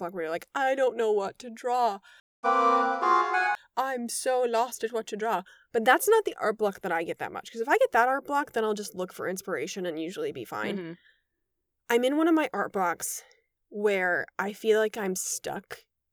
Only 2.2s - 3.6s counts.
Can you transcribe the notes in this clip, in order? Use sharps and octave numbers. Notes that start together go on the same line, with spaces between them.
A#3 C4 B4 D6
F4 F#4 G#4 F5
F#5 G#5